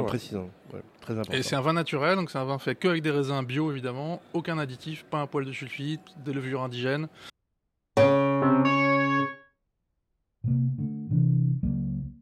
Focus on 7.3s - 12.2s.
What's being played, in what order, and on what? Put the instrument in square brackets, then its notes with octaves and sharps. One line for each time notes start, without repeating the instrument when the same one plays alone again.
[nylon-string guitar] C#3
[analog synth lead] C3
C#5
[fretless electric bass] C3 A#3
D3 A3
C3 E3 D4
C#2 F#3 A#3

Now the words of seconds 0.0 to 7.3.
ouais. précisant. Ouais, très important. Et c'est un vin naturel, donc c'est un vin fait que avec des raisins bio évidemment, aucun additif, pas un poil de sulfite, des levures indigènes.